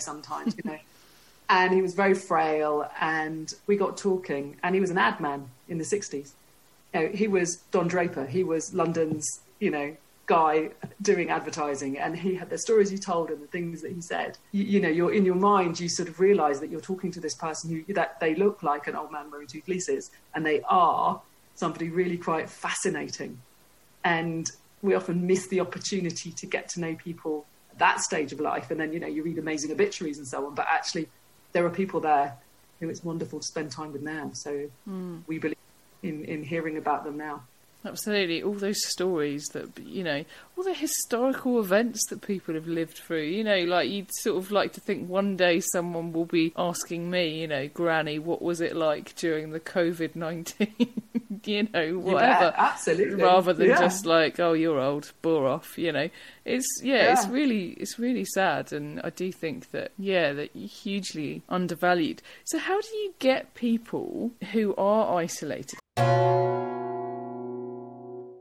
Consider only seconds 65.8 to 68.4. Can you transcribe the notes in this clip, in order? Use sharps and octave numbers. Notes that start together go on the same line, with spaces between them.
B2 C#4 F4